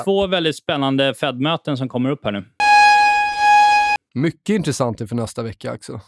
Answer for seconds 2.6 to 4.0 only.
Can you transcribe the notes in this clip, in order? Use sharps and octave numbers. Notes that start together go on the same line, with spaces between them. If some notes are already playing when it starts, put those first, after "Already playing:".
Already playing: G#5
G#5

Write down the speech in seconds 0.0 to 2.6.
två väldigt spännande Fed-möten som kommer upp här nu.